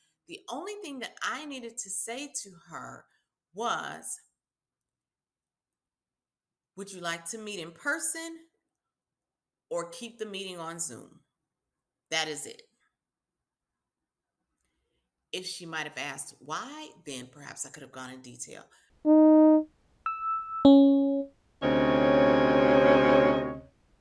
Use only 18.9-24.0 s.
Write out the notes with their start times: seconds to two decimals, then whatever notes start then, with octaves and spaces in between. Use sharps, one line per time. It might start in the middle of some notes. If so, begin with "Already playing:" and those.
19.06 D#4
20.06 E6
20.65 C#4
21.63 D2 C3 C4 C#4 C#5 D#5